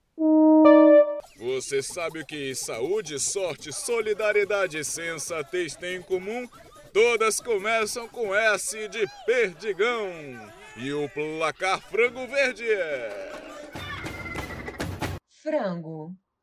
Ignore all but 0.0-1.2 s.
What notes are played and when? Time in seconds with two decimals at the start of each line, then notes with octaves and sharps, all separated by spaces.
0.20 D#4
0.65 D5